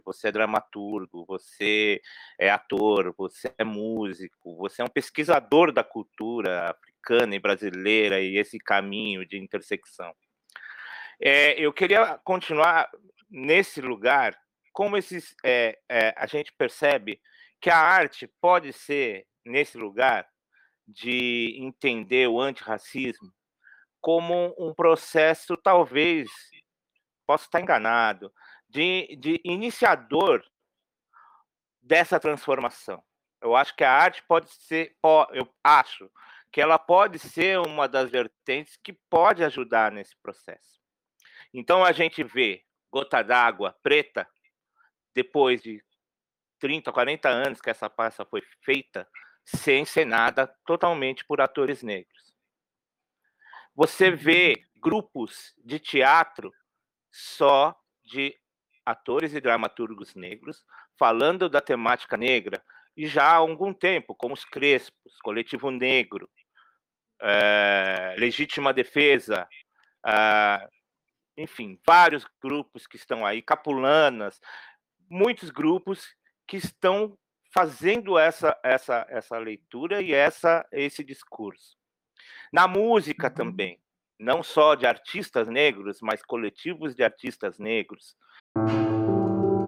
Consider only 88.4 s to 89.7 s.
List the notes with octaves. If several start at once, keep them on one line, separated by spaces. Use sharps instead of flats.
A2
A2
A2
G3
G3
G3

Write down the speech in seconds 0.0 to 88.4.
Você é dramaturgo, você é ator, você é músico, você é um pesquisador da cultura africana e brasileira e esse caminho de intersecção. É, eu queria continuar nesse lugar como esses, é, é, a gente percebe que a arte pode ser, nesse lugar, de entender o antirracismo como um processo, talvez, posso estar enganado, de, de iniciador dessa transformação. Eu acho que a arte pode ser, eu acho que ela pode ser uma das vertentes que pode ajudar nesse processo. Então a gente vê Gota d'Água Preta depois de 30, 40 anos que essa peça foi feita, ser encenada totalmente por atores negros. Você vê grupos de teatro só de atores e dramaturgos negros falando da temática negra e já há algum tempo, como os Crespos, Coletivo Negro, é, Legítima Defesa, é, enfim, vários grupos que estão aí, Capulanas, muitos grupos que estão fazendo essa, essa, essa leitura e essa, esse discurso. Na música uhum. também, não só de artistas negros, mas coletivos de artistas negros,